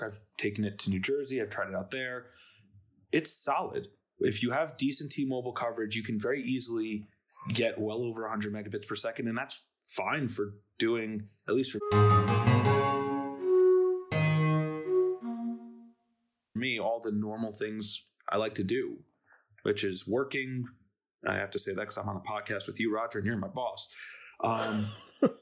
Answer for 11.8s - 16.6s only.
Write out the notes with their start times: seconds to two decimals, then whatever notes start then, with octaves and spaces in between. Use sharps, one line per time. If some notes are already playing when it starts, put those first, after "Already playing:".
Already playing: G#4
11.92 G#2
12.10 F#2
12.28 A#2
12.47 B2
12.65 C#3
13.39 F#4
14.12 D#3
14.85 F#4
15.22 A#3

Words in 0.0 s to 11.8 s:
I've taken it to New Jersey. I've tried it out there. It's solid. If you have decent T-Mobile coverage, you can very easily get well over 100 megabits per second, and that's fine for doing, at least for